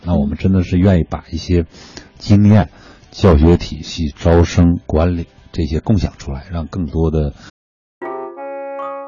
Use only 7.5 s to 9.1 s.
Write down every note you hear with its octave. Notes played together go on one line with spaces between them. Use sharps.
C3 F4 G#4
C#4
C#6 D#6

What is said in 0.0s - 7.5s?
那我们真的是愿意把一些经验、教学体系、招生管理这些共享出来，让更多的